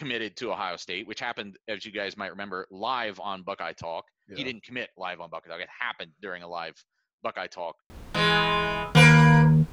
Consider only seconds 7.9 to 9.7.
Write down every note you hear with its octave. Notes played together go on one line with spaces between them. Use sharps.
E3 G#3
D#2 A#3 B4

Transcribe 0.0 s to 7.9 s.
committed to Ohio State, which happened, as you guys might remember, live on Buckeye Talk. He didn't commit live on Buckeye Talk. It happened during a live Buckeye Talk